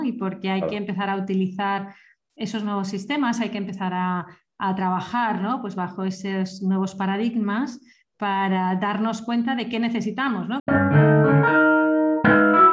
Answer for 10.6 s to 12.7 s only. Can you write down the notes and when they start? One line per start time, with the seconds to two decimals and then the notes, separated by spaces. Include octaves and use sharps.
10.68 G2 C#4
10.91 D3 G#3 A3 D#4
11.24 D3 G#3 C#4
11.43 D#4 A#4
12.24 G#3 D#4 B4 E5 F5
12.54 E4 F#4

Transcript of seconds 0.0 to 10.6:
Y porque hay que empezar a utilizar esos nuevos sistemas, hay que empezar a, a trabajar, ¿no? Pues bajo esos nuevos paradigmas para darnos cuenta de qué necesitamos, ¿no?